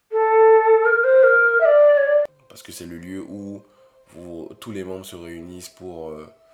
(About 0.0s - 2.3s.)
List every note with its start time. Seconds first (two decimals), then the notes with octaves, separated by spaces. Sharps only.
0.11 A4
0.85 A#4
1.04 C5
1.23 A#4
1.60 E5
1.65 D5
1.97 C#5
2.06 D5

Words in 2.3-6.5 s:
Parce que c'est le lieu où tous les membres se réunissent pour